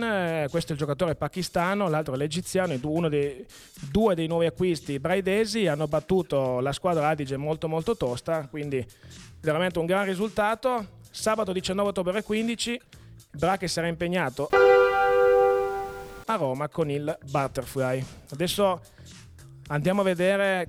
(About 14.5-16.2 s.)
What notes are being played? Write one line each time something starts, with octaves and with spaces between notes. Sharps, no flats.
G4 B4 G5 F6